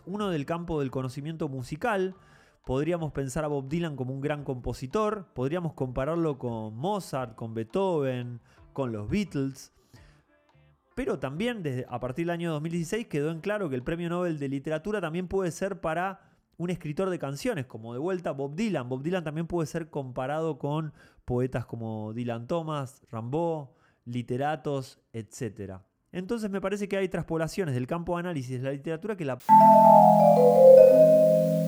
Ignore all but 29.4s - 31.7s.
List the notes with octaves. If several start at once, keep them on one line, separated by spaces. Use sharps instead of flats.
E3 G#3 B3 A5
E5
D#5
G#5
F#5
F5
E5
D5
B4
C5
C#5
D#5
E3 G#3 C4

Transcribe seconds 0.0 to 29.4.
Uno del campo del conocimiento musical, Podríamos pensar a Bob Dylan como un gran compositor, podríamos compararlo con Mozart, con Beethoven, con los Beatles. Pero también desde, a partir del año 2016 quedó en claro que el Premio Nobel de Literatura también puede ser para un escritor de canciones, como de vuelta Bob Dylan. Bob Dylan también puede ser comparado con poetas como Dylan Thomas, Rimbaud, literatos, etc. Entonces me parece que hay traspolaciones del campo de análisis de la literatura que la